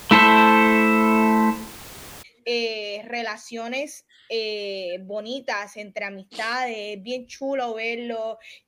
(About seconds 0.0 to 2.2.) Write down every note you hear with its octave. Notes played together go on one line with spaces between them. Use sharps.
A3 E4 A4 C5 E5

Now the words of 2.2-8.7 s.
eh, relaciones eh, bonitas entre amistades, bien chulo verlo